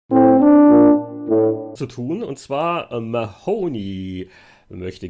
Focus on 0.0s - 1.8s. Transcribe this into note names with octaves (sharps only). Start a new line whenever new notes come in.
A2 C4
D4
A#2
A2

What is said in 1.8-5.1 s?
zu tun, und zwar äh, Mahoney möchte